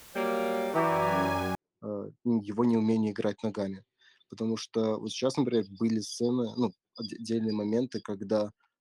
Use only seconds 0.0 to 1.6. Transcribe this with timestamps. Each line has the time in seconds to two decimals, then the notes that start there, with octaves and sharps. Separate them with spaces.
0.15 F#3 G3 A#3 C#5
0.74 F#2 E3 F#4 G4 D5 G#5 A#5